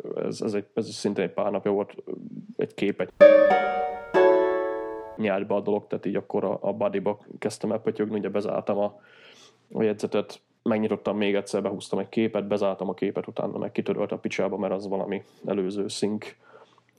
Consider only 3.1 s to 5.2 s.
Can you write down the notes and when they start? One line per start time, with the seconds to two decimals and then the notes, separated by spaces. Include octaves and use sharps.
3.21 D#4 C#5 D5
3.50 A#4 F#5
4.14 E4 F#4 A4 C#5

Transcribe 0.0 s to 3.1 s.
ez, ez, egy, ez szintén egy pár napja volt, egy képet